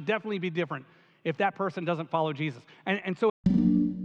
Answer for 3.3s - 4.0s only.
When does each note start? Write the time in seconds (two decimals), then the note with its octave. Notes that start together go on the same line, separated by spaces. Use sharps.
3.46 F#3
3.50 B3
3.54 A#3
3.58 D4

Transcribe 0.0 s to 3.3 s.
definitely be different if that person doesn't follow Jesus. And, and so,